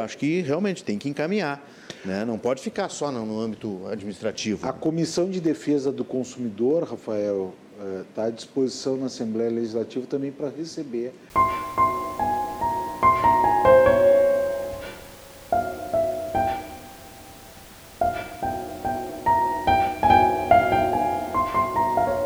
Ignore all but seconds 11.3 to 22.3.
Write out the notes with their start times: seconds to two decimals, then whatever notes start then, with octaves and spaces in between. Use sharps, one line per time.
11.36 C6
11.78 C6
12.19 G#5
12.61 A#5
13.03 C6
13.24 A#5
13.44 G#5
13.65 C5
13.86 C#5
15.52 F5
15.93 E5
16.35 G5
18.01 F5
18.43 G5
18.85 G5
19.26 A#5
19.67 G5
20.03 G#5
20.10 G5
20.51 F5
20.72 G5
20.93 G#5
21.34 C6
21.54 C6
21.76 A#5
21.97 F5
22.07 C#5